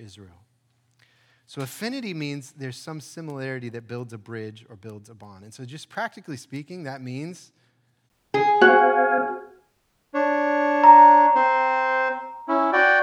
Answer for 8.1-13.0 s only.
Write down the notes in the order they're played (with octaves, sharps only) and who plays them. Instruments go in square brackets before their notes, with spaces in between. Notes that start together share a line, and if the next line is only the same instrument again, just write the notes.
[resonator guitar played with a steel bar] G#4
[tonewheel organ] C4 F5 G#5 [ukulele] F#4
[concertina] D4 C#5
[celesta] A#5
[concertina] C4 C5
C#4 E4
F#4 D5 G5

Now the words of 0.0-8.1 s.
Israel. So, affinity means there's some similarity that builds a bridge or builds a bond. And so, just practically speaking, that means